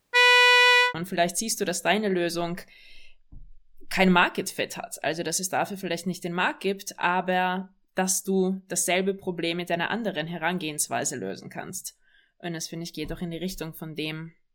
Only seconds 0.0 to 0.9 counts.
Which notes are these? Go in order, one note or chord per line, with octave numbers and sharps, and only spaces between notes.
B4